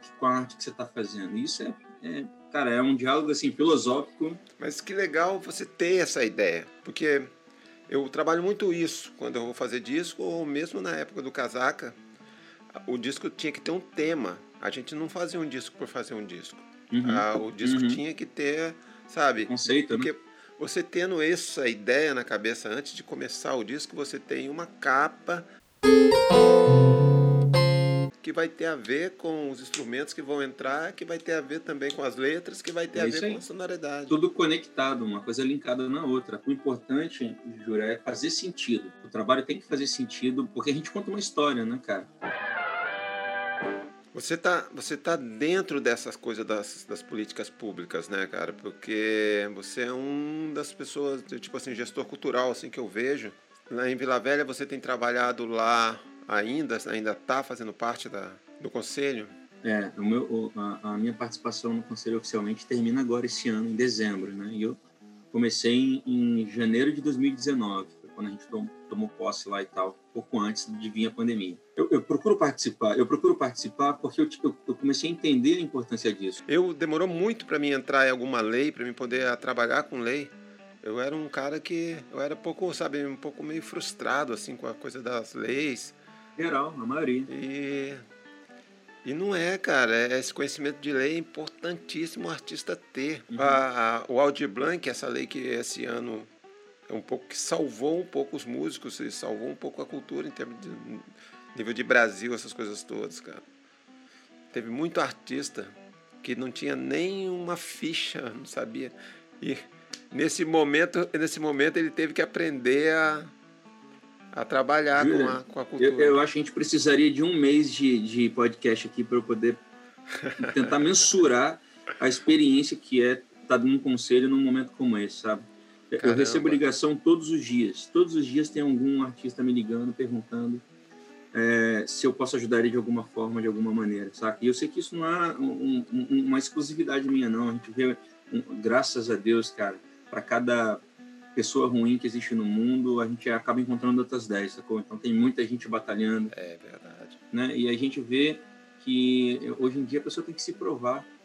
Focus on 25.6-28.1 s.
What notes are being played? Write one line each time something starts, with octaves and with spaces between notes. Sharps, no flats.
C4 G#4 A4
A#4 C5 A#5
F3 B3 A4
C3
C#3
F3 C6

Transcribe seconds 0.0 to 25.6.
com a arte que você está fazendo? Isso é, é, cara, é um diálogo assim filosófico. Mas que legal você ter essa ideia, porque eu trabalho muito isso quando eu vou fazer disco, ou mesmo na época do Casaca, o disco tinha que ter um tema. A gente não fazia um disco por fazer um disco. Uhum. Ah, o disco Uhum. tinha que ter, sabe? Conceito, né? Porque você tendo essa ideia na cabeça antes de começar o disco, você tem uma capa